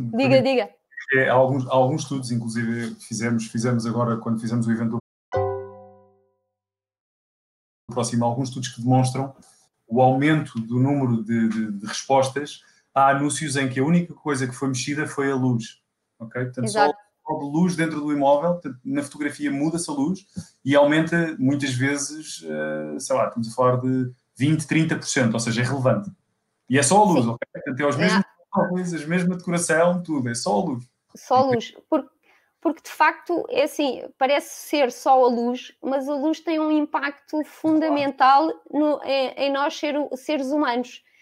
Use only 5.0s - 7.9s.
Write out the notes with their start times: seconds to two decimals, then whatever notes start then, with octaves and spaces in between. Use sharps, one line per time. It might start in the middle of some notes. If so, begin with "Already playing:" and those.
5.32 G2 G4 C5 F#5 B5